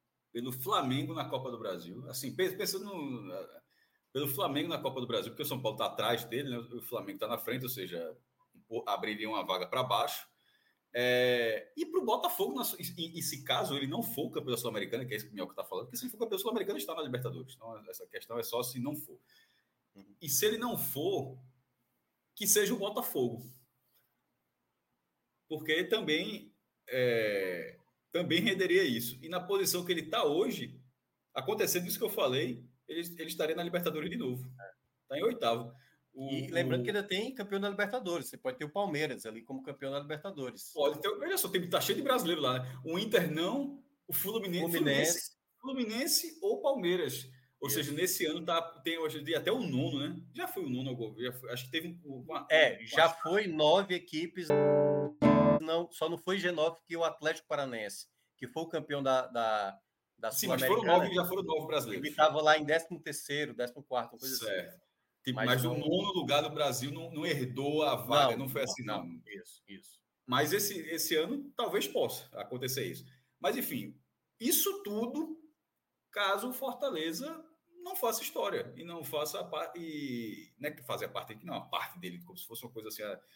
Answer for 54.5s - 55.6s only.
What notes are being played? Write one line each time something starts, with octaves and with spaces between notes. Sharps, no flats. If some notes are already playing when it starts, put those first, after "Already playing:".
Already playing: C#3 G3 D4 A4
E2 D3 A3 D4